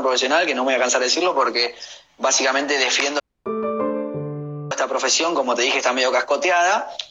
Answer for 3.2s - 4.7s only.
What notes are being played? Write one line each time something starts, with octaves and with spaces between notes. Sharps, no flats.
A3 D6
D5 D6
D4 C5 C6
D3